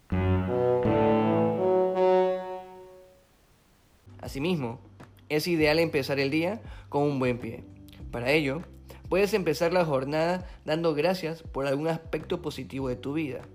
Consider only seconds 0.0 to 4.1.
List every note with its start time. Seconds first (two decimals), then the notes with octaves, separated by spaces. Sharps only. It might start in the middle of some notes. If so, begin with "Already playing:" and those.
0.12 F#2
0.48 B2
0.85 A2 D3
1.22 E3
1.58 F#3
1.94 F#3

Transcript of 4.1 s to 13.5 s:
Asimismo, es ideal empezar el día con un buen pie. Para ello, puedes empezar la jornada dando gracias por algún aspecto positivo de tu vida.